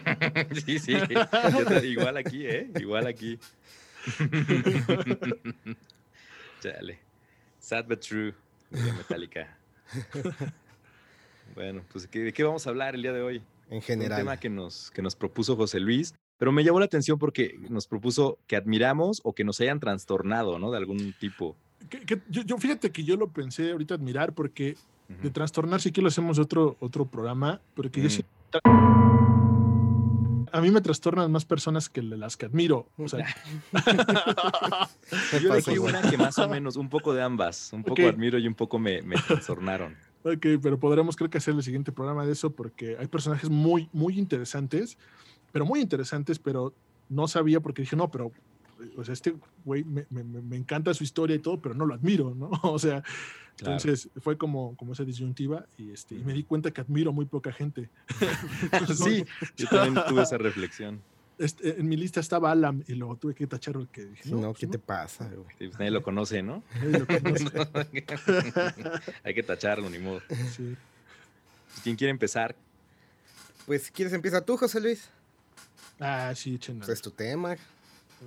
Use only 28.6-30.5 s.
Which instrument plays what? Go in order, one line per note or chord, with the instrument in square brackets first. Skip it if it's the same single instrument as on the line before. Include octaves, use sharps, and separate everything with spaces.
[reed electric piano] C2 G2 B2 A3 A#3 B5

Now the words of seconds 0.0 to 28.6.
Sí sí. Igual aquí eh igual aquí. Chale. sad but true de Metallica. Bueno pues ¿de qué vamos a hablar el día de hoy en general. Un tema que nos que nos propuso José Luis pero me llamó la atención porque nos propuso que admiramos o que nos hayan trastornado, ¿no? De algún tipo. yo, fíjate que yo lo pensé ahorita admirar porque de trastornar sí que lo hacemos otro, otro programa, porque mm.